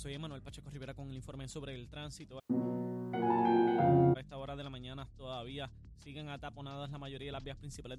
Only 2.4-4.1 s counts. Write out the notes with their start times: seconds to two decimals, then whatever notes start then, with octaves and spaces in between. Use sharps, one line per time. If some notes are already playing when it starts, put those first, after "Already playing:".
2.49 B2 F#3
3.13 A#2 F#3 F#5
3.22 G#5
3.30 A5
3.38 G#5
3.45 G5
3.56 F#5
3.67 F#5
3.78 F2 C#3 F3 F5